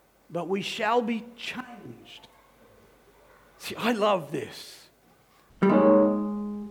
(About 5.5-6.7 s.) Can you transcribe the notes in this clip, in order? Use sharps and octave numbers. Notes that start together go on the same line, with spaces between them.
G3
G#3 A#3 D#4 G#4 C#5